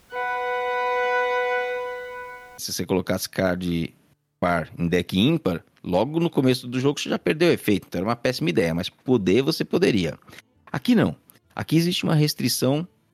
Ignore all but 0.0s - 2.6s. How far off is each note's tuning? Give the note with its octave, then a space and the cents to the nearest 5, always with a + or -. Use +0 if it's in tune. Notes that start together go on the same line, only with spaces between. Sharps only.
B4 +5 F#5 +0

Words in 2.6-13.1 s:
Se você colocasse card par em deck ímpar, logo no começo do jogo você já perdeu o efeito, então era uma péssima ideia, mas poder você poderia. Aqui não. Aqui existe uma restrição